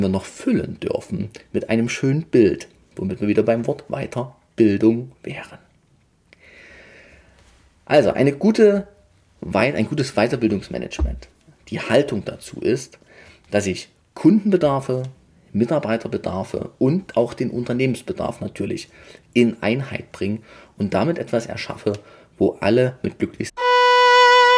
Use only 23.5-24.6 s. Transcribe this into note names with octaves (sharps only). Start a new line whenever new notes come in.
B4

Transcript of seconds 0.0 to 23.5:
wir noch füllen dürfen mit einem schönen Bild, womit wir wieder beim Wort Weiterbildung wären. Also eine gute, ein gutes Weiterbildungsmanagement. Die Haltung dazu ist, dass ich Kundenbedarfe, Mitarbeiterbedarfe und auch den Unternehmensbedarf natürlich in Einheit bringe und damit etwas erschaffe, wo alle mit glücklich